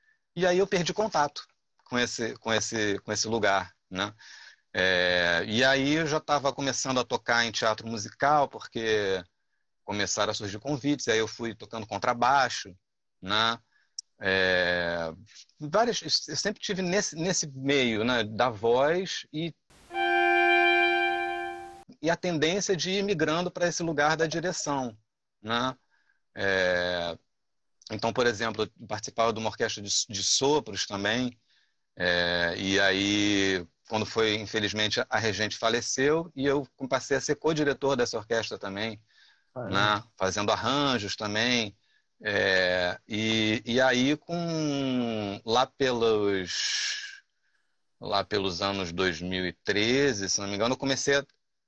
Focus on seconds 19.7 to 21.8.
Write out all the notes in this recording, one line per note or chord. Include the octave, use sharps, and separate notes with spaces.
F4 G5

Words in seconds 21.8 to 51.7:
e a tendência de ir migrando para esse lugar da direção, né? É, então, por exemplo, eu participava de uma orquestra de, de sopros também, é, e aí, quando foi, infelizmente, a regente faleceu, e eu passei a ser co-diretor dessa orquestra também, Ah, é. né? Fazendo arranjos também. É, e, e aí, com lá pelos lá pelos anos 2013, se não me engano, eu comecei a